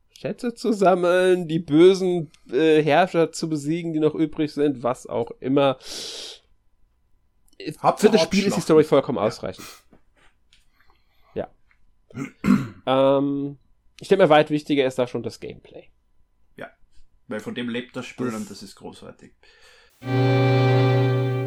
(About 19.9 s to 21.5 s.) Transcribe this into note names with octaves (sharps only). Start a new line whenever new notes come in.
B2 C#4 G4